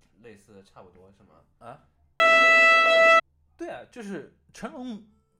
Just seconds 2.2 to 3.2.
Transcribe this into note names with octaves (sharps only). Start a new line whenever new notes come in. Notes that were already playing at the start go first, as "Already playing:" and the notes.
Already playing: E5
E5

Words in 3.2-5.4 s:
对啊，就是成龙